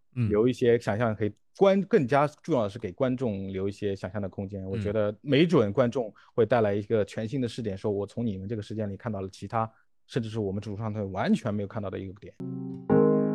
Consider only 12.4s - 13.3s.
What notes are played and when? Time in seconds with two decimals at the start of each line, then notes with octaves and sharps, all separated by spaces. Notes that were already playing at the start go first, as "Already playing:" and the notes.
Already playing: C3 F#3 C4
12.90 D#3 G#3 C4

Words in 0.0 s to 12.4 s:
留一些想象，可以观更加重要的是给观众留一些想象的空间。我觉得没准观众会带来一个全新的视点，说我从你们这个时间里看到了其他，甚至是我们主创团队完全没有看到的一个点。